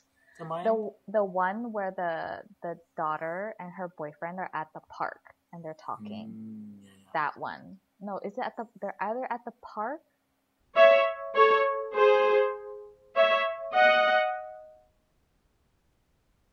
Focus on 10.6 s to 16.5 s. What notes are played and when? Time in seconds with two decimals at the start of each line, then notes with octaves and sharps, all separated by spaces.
10.76 C#5 E5
11.36 A4 C#5
11.96 G#4 C5
13.16 C#5 E5
13.76 D#5 F#5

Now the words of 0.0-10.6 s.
to mind? The the one where the the daughter and her boyfriend are at the park and they're talking. Mm, yeah, yeah. That one. No, is it at the? They're either at the park,